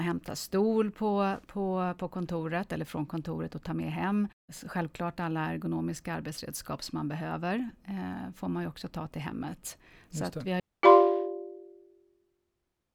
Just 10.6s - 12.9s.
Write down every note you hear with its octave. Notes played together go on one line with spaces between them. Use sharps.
F4 G4 D5 F5 B5 C6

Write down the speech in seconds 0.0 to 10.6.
och hämta stol på, på, på kontoret eller från kontoret och ta med hem. Självklart alla ergonomiska arbetsredskap som man behöver eh, får man ju också ta till hemmet. Så att vi har